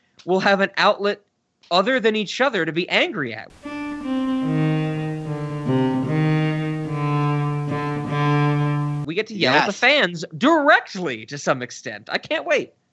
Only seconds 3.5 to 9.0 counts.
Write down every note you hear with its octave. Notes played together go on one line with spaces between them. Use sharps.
D4
C4
D#3
D3
C3
D#3
D3
D3
D3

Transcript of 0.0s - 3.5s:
will have an outlet other than each other to be angry at.